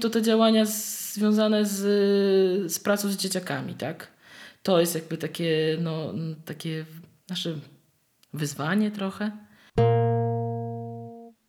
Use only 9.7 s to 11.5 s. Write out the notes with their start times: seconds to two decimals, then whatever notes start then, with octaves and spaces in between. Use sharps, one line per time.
9.78 A#2 A#3